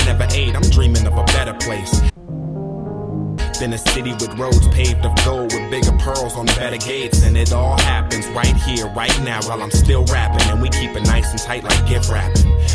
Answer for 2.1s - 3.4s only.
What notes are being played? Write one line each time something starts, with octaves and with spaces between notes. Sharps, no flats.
F3
F2 C3 D#3 G3
F3
G3
G#3
A#3
G#2 G#3
G#2 D#3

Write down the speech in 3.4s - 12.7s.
than a city with roads paved of gold with bigger pearls on better gates, and it all happens right here, right now, while I'm still rapping, and we keep it nice and tight like gift wrapping.